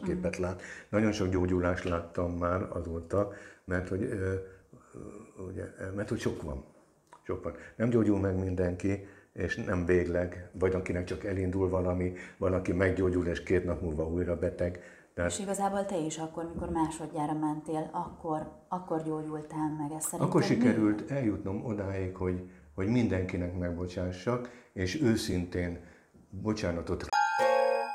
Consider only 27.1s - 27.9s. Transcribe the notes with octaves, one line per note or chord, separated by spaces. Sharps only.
G#5 A5 F6 G6
A#3 A#4 C5 C#5